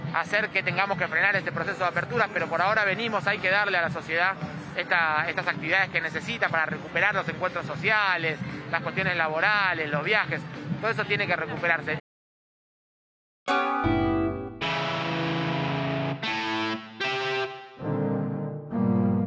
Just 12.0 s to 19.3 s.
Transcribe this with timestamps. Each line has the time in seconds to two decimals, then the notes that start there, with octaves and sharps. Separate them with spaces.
13.48 B3 C#4 G4 C#5
13.84 F#1 A2 D4 E4
14.62 C#3 E3
16.23 A2 A3
17.01 G4 E5
17.78 A#2 D3 D#3 G3 C4
18.70 G#2 B2 F3 G3 A#3 B3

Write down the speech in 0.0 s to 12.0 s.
hacer que tengamos que frenar este proceso de apertura, pero por ahora venimos, hay que darle a la sociedad estas actividades que necesita para recuperar los encuentros sociales, las cuestiones laborales, los viajes, todo eso tiene que recuperarse.